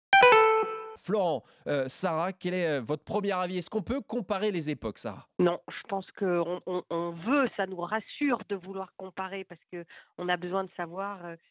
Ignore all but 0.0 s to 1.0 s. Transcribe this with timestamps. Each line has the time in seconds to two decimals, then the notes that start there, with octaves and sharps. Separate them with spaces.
0.13 G5
0.23 B4
0.32 A4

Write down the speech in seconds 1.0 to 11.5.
Florent, euh, Sarah, quel est euh, votre premier avis? Est-ce qu'on peut comparer les époques, Sarah? Non, je pense qu'on on, on veut, ça nous rassure de vouloir comparer parce que on a besoin de savoir euh,